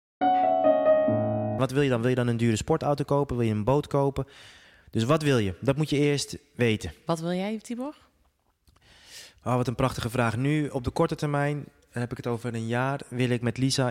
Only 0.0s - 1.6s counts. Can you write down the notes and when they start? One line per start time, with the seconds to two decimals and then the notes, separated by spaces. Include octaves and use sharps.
0.21 C#4 F#5
0.43 E5
0.64 C#4 D#5
0.86 D#5
1.08 A2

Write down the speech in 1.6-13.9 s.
Wat wil je dan? Wil je dan een dure sportauto kopen? Wil je een boot kopen? Dus wat wil je? Dat moet je eerst weten. Wat wil jij, Tibor? Oh, wat een prachtige vraag. Nu, op de korte termijn, heb ik het over een jaar, wil ik met Lisa